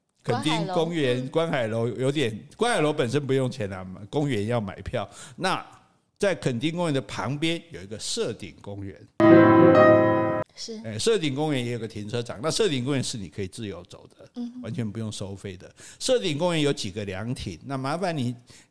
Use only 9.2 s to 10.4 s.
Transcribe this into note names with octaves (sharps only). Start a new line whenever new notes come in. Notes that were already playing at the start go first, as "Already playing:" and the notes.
Already playing: A2 D#5
F#3 C4
A2
F#3 C4
A2 D#5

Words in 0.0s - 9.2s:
垦丁公园观海楼有点，观海楼本身不用钱啊，公园要买票，那在垦丁公园的旁边有一个社顶公园。